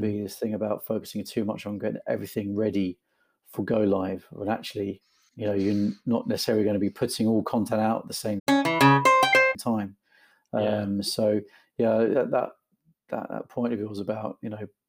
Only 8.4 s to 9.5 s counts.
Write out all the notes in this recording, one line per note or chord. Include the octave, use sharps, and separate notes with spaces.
C#4
E3
C#3
C5
G5
C5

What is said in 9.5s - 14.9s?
time. Yeah. Um, so yeah, that, that that point of view was about you know